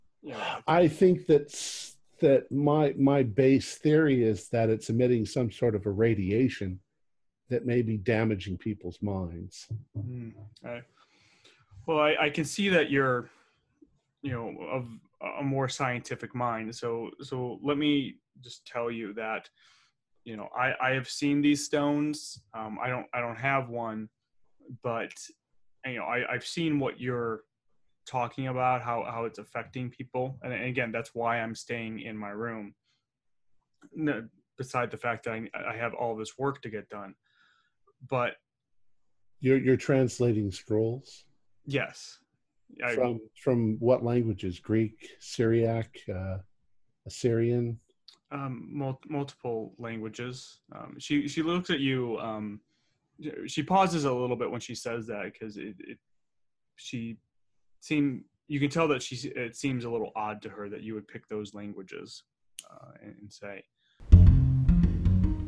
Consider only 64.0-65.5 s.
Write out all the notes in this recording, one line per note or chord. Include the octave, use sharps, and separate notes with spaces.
F2
C3
F3
F1
F#2
D#4